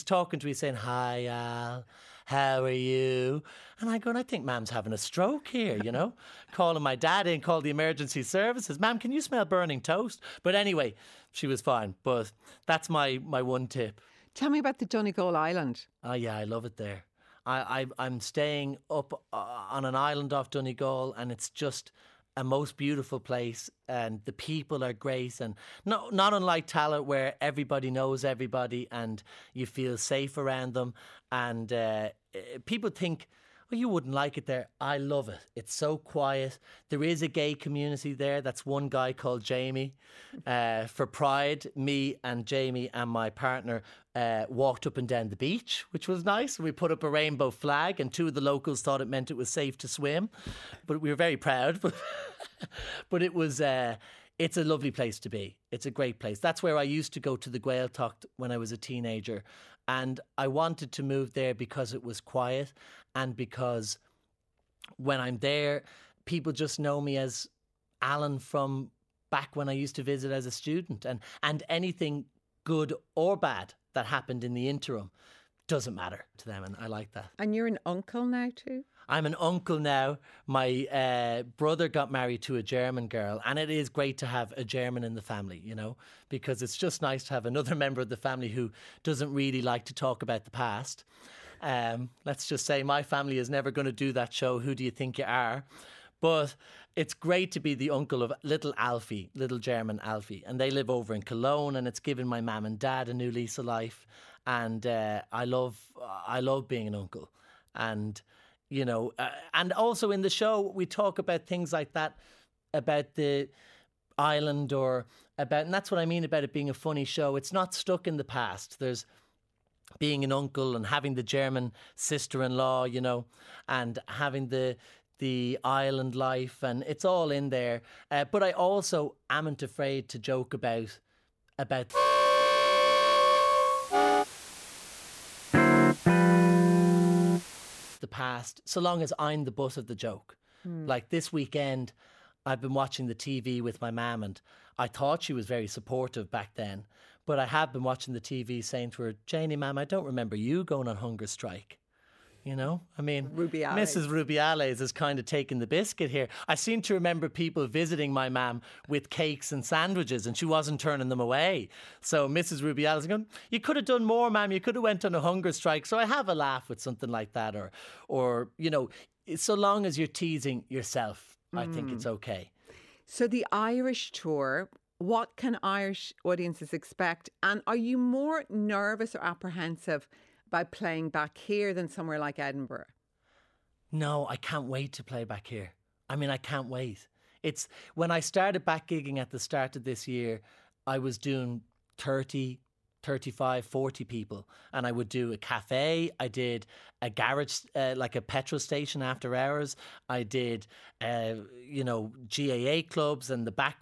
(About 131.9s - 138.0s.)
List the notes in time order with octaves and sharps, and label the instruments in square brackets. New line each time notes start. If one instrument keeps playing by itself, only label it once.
[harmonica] C5 D5 C#6
D4 G#4 F#5
[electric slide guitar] D3 F#3 A#3 E4 C5
F3 G3 B4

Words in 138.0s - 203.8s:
the past, so long as I'm the butt of the joke. Mm. Like this weekend, I've been watching the TV with my mum, and I thought she was very supportive back then. But I have been watching the TV saying to her, Janie, ma'am, I don't remember you going on hunger strike. You know, I mean, Rubiales. Mrs. Rubiales is kind of taking the biscuit here. I seem to remember people visiting my mum with cakes and sandwiches, and she wasn't turning them away. So Mrs. Rubiales going, "You could have done more, ma'am. You could have went on a hunger strike." So I have a laugh with something like that, or, or you know, so long as you're teasing yourself I think it's mm. okay. So the Irish tour, what can Irish audiences expect? And are you more nervous or apprehensive about playing back here than somewhere like Edinburgh? No, I can't wait to play back here. I mean, I can't wait. It's when I started back gigging at the start of this year, I was doing 30, 35, 40 people. And I would do a cafe. I did a garage, uh, like a petrol station after hours. I did, uh, you know, GAA clubs and the back